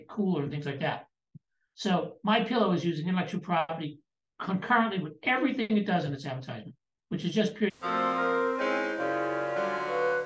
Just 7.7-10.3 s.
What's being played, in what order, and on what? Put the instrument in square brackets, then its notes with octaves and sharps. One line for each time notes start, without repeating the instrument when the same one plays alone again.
[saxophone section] A#2 F3 [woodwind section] A3 F#4 A4 [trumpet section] C4
[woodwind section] A#4
[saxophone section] G#3 C#4 D#4 [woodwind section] E4 C5 G5 [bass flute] C#5
[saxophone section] F#2 C#3 [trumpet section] C#4 F4 [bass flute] D5
[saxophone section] D3 F#3 [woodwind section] G3
[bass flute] B4 [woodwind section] F5 C#6